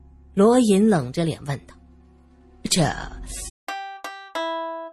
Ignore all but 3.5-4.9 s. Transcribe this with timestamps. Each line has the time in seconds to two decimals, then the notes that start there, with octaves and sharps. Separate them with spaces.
3.68 G4
4.04 G4
4.35 E4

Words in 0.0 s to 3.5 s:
罗隐冷着脸问道。这